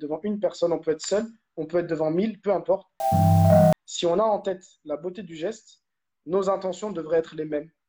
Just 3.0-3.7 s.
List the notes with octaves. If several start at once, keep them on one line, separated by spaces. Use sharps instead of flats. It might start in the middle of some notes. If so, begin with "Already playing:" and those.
Already playing: E5 G5
G2 E3 G3
E5
E3 G3 D#5 F#5